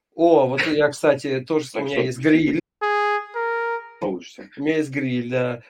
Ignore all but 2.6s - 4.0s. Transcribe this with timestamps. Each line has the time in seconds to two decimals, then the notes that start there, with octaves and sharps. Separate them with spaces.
2.82 G#4
3.35 A#4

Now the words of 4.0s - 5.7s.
У меня есть гриль, да.